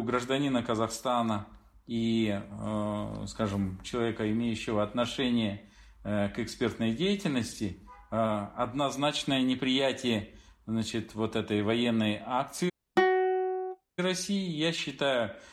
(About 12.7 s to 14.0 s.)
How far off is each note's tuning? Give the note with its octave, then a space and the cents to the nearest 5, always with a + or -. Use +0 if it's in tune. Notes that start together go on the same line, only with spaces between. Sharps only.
F#4 +15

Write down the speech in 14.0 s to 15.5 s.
России, я считаю,